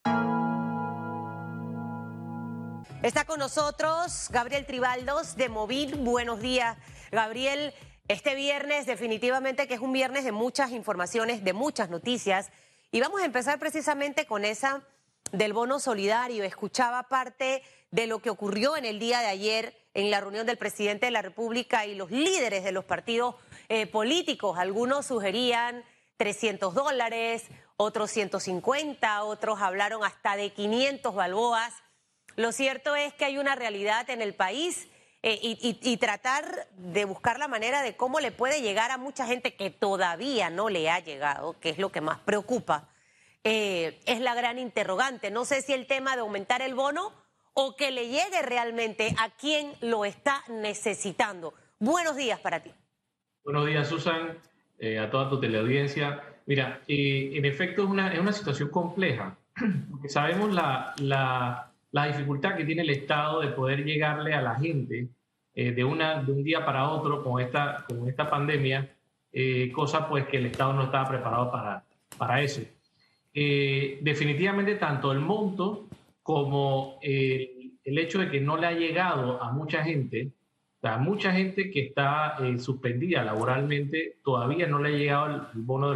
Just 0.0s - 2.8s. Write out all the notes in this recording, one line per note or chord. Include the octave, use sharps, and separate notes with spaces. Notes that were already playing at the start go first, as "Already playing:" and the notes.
A2 E3 A#3 G#5 B5 F6